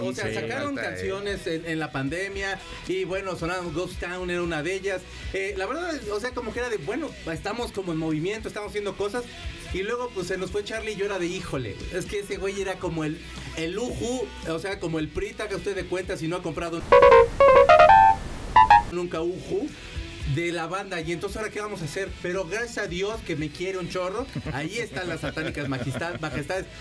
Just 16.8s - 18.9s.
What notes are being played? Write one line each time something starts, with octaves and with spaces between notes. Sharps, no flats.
B4 C#5
B4 C#5
A#4 C5
C#5
C5
B4 C#5
D#5 F5
D#5 F5
G5 A5
A5 B5
G#5 A#5